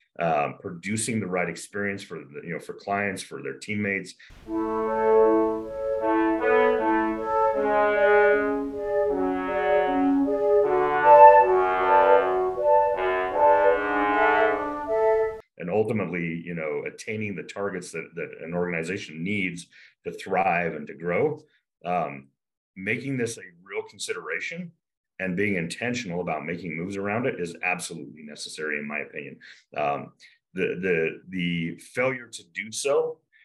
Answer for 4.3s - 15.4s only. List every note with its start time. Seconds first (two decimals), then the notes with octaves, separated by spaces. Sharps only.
4.47 A3 E4
4.86 A4 C#5
5.24 E4
5.63 A4 C#5
6.01 A3 E4
6.40 B3 A4 C#5
6.78 A3 E4
7.16 A4 C#5
7.55 G#3 C#4
7.95 G#4 D5
8.32 C#4
8.72 G#4 D5
9.10 F#3 C#4
9.48 G#4 D5
9.86 C#4
10.25 G#4 D5
10.64 D3 F#4
11.03 B4 D5 A5
11.40 F#2 F#4
11.79 B4 D5 A5
12.17 F#4
12.56 B4 D5 A5
12.95 F#2 F#4
13.33 G#2 B4 D5 A5
13.72 D4
14.11 A4 E5
14.49 D4
14.87 A4 E5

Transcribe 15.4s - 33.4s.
and ultimately you know attaining the targets that that an organization needs to thrive and to grow. Um, making this a real consideration and being intentional about making moves around it is absolutely necessary, in my opinion. Um, the the the failure to do so